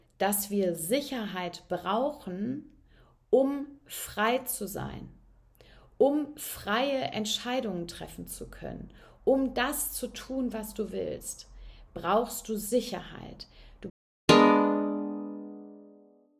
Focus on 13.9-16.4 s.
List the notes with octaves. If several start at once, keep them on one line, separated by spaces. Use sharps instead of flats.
G#3 B3 D4 A#4